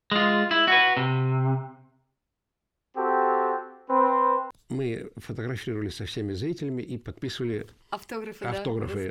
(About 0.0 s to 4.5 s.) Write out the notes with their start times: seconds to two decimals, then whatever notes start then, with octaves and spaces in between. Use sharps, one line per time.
0.11 G#3 F4
0.51 E4
0.68 F#4 B4
0.97 C3
2.96 C4 F#4 G4 A4
3.90 C4 B4